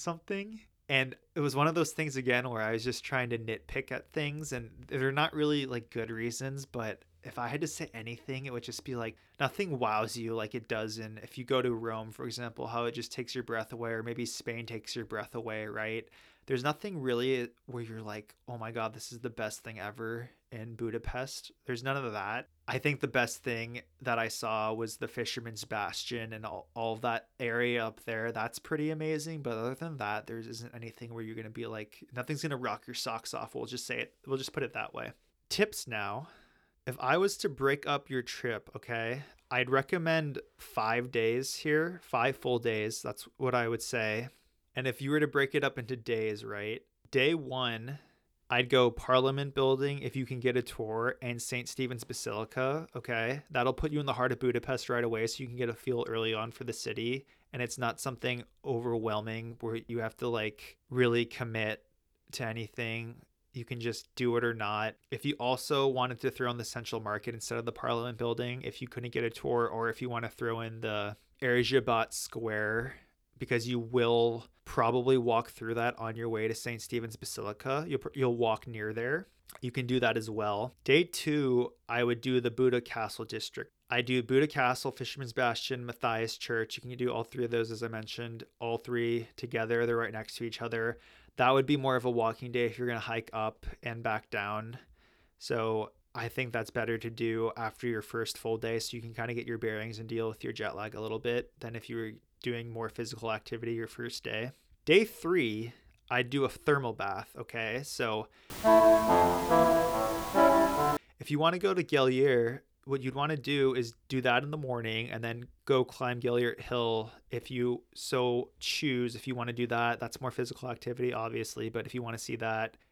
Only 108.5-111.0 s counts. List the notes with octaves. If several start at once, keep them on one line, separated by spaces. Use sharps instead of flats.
A3 E4
F2
E3 A#3 E4
A2
G3 C#4 E4
D3